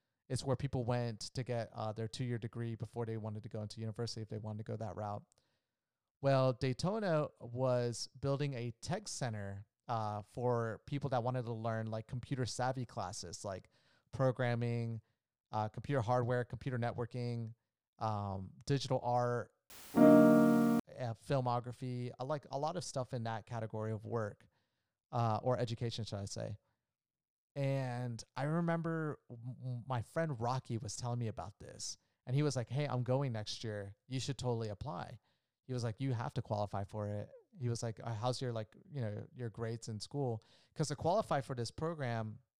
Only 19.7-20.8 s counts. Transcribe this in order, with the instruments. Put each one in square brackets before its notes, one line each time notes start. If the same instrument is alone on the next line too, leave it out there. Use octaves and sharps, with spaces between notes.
[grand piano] D3 F#3 A#3 D#4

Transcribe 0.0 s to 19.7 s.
It's where people went to get uh, their two year degree before they wanted to go into university if they wanted to go that route. Well, Daytona was building a tech center uh, for people that wanted to learn like computer savvy classes like programming, uh, computer hardware, computer networking, um, digital art,